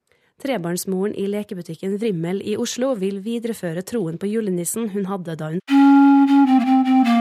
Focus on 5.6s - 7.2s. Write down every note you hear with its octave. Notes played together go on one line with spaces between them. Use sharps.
C#4
C#4
C4
A#3
C4
C4
A#3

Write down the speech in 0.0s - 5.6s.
Trebarnsmoren i lekebutikken Vrimmel i Oslo vil videreføre troen på julenissen hun hadde da hun